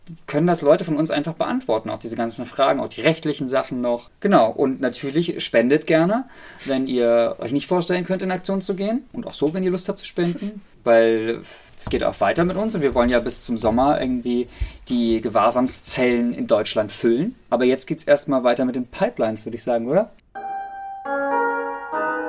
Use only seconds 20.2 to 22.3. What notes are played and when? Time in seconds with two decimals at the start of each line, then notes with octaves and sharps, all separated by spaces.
20.35 G5
21.05 C#4
21.31 A#4
21.92 D#4 B4 A5